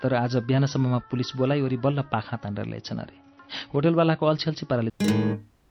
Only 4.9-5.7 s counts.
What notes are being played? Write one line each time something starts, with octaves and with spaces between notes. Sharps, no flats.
A2 D#3 G#3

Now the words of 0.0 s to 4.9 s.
तर आज बिहानसम्ममा पुलिस बोलाइवरी बल्ल पाखा तानेर ल्याएछन् अरे। होटलवालाको अल्छी अल्छी पाराले